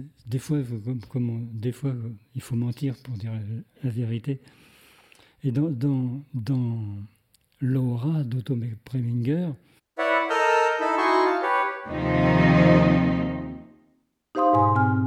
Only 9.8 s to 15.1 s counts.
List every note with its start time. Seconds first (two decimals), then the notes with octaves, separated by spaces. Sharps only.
9.98 E4 B4 C#5 D5 E5 F#5
10.30 A4 A#4 D#5 E6 F6 G6
10.80 D#4 E4 A4 B5
10.98 D#4 E4 F#4 G#5 C6 C#6
11.26 F5 A5
11.42 G4 B4 C#5
11.88 D#2 C3 D#3 F3 C4 D#4
14.35 D#4 G4 C5 F5 C6 D#6
14.53 G#2 B2 G#5 C6
14.75 C4 G#5 F6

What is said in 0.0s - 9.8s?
des fois, des fois, il faut mentir pour dire la, vérité. Et dans, dans, dans l'aura d'Otto Preminger,